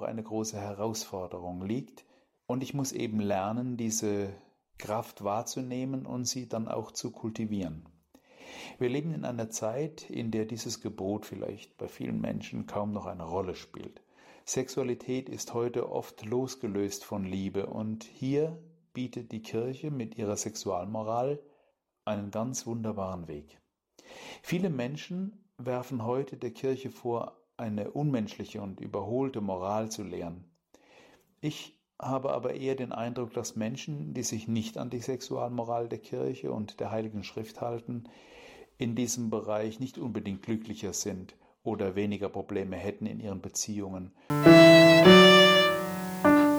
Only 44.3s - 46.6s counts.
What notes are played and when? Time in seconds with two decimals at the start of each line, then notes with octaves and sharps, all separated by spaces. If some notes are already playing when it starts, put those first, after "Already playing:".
Already playing: D3
44.46 E3 E5
45.05 F#3 D5
46.25 D4